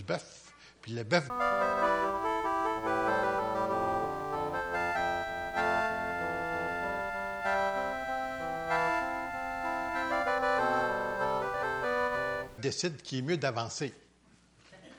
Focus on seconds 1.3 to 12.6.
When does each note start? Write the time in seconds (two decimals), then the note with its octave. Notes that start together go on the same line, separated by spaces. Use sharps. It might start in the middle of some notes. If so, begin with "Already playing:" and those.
Already playing: B3
1.40 D5 F5
1.51 G3
1.60 C5 E5
1.77 C5
1.81 E4 B4 D5
2.02 G4
2.13 E4
2.24 A4
2.44 E4 G4
2.65 A4
2.75 A2
2.85 G4 B4
3.07 G3 A4 C5
3.22 G4 B4
3.37 A2 A4
3.54 G4
3.69 F2 G4
4.00 D3
4.32 F2 A4
4.52 A4 C5
4.63 F2
4.73 F5 A5
4.95 F2 E5 G5
5.26 F2
5.56 A3 F5 A5
5.89 F2
6.19 E3
6.51 F2
6.82 G3
7.13 G3
7.44 G3 E5 G5
7.76 C4
8.07 C4
8.39 E3
8.70 E4 F5 A5
9.01 C4
9.33 C4
9.64 E4
9.95 C4 E5 G5
10.10 D5 F5
10.26 C4 B4 D5
10.42 B4 D5
10.58 B2 A4 C5
10.88 G3
11.20 C3 A4
11.41 G4 B4
11.51 C3 D5
11.62 A4 C5
11.82 B3 B4 D5
12.14 C3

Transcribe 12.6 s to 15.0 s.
décide qu'il est mieux d'avancer.